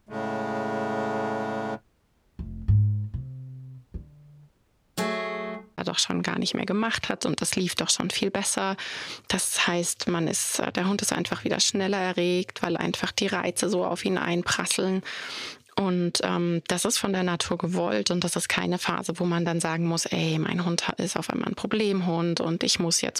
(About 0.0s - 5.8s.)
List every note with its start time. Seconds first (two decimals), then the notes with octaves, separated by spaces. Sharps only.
0.09 A2 C#3 G#3 A3
2.39 F1
2.68 G#2
3.14 C3
3.94 D3
4.98 F#3 A3 G#4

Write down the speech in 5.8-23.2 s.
er doch schon gar nicht mehr gemacht hat und das lief doch schon viel besser. Das heißt, man ist, äh, der Hund ist einfach wieder schneller erregt, weil einfach die Reize so auf ihn einprasseln. Und ähm, das ist von der Natur gewollt und das ist keine Phase, wo man dann sagen muss, ey, mein Hund ist auf einmal ein Problemhund und ich muss jetzt